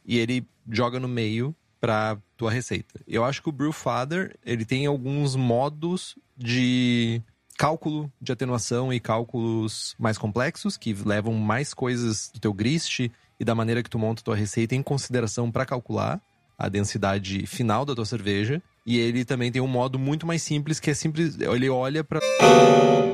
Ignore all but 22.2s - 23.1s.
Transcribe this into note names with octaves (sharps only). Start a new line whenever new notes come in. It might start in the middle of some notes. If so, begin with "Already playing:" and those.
Already playing: C5 D5
D#2 C#3 F#3 B3 D4